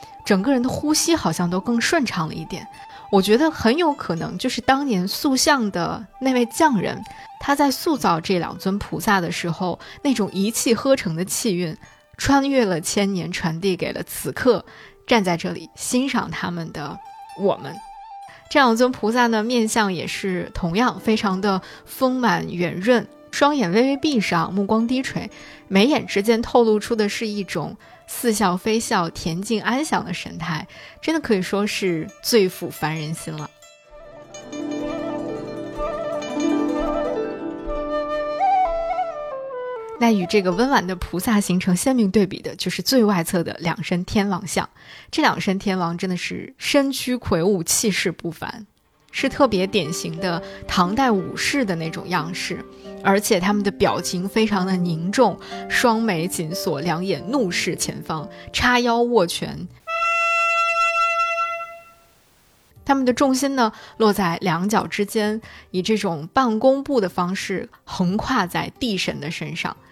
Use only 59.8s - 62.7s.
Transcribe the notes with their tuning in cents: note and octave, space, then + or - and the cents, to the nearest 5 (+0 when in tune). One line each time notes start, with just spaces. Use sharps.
E5 +40